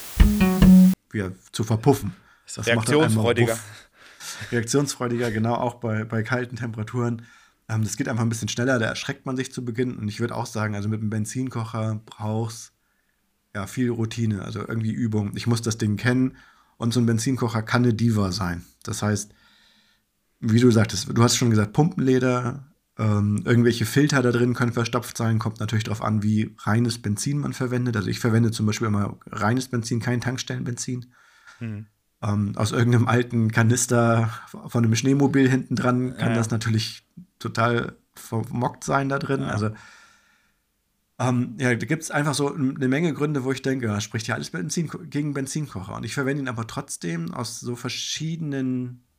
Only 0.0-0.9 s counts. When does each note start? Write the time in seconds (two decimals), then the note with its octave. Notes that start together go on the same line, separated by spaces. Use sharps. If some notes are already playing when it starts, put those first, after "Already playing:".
0.20 G#3
0.40 F#3
0.62 F#3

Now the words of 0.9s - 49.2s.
ja, zu verpuffen. Das Reaktionsfreudiger. Reaktionsfreudiger, genau, auch bei, bei kalten Temperaturen. Ähm, das geht einfach ein bisschen schneller, da erschreckt man sich zu Beginn. Und ich würde auch sagen, also mit einem Benzinkocher brauchst ja viel Routine, also irgendwie Übung. Ich muss das Ding kennen und so ein Benzinkocher kann eine Diva sein. Das heißt, wie du sagtest, du hast schon gesagt, Pumpenleder, ähm, irgendwelche Filter da drin können verstopft sein. Kommt natürlich darauf an, wie reines Benzin man verwendet. Also ich verwende zum Beispiel immer reines Benzin, kein Tankstellenbenzin. Hm. Ähm, aus irgendeinem alten Kanister von einem Schneemobil hinten dran kann ja. das natürlich total vermockt sein da drin. Ja. Also ähm, ja, da gibt es einfach so eine Menge Gründe, wo ich denke, ja, spricht ja alles Benzin, gegen Benzinkocher. Und ich verwende ihn aber trotzdem aus so verschiedenen